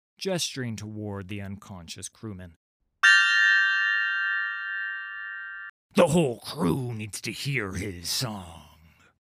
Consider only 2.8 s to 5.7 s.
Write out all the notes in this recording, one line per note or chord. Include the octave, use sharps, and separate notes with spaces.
D6 F6 G6 A6 A#6 F7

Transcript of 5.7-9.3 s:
The whole crew needs to hear his song.